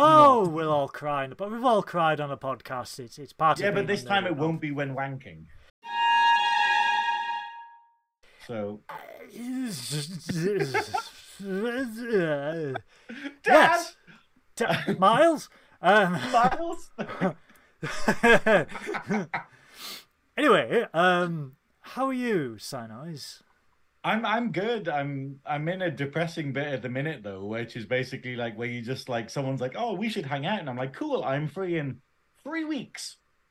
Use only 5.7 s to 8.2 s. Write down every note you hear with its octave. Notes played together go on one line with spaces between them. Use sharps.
G#5 A#5